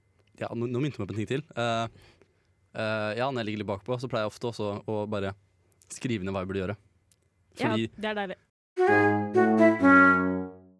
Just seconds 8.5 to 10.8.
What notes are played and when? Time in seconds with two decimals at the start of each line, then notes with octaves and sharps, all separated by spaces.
8.77 F#4
8.88 G#2 G#4
9.34 A2 F#4
9.58 E4
9.80 F#2 C#4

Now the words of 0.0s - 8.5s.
Ja, nå, nå minte du meg på en ting til. Eh, eh, ja, når jeg ligger litt bakpå, så pleier jeg ofte også å bare skrive ned hva jeg burde gjøre. Fordi Det er deilig.